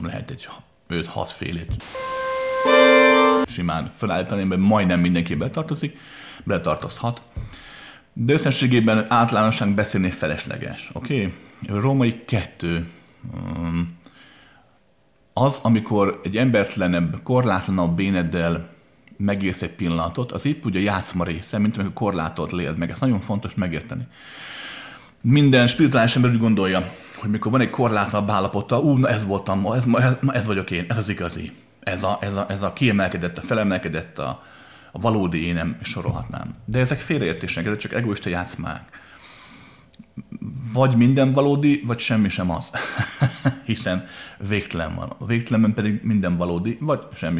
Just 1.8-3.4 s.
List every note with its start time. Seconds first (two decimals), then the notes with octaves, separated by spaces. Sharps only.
1.95 C5
2.65 C4 A4 A#4 C5 D5